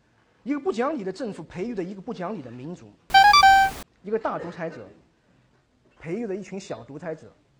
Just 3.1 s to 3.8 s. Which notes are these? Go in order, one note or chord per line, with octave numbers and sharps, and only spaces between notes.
G5
G#5
D6
G5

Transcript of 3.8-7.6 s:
一个大独裁者培育的一群小独裁者，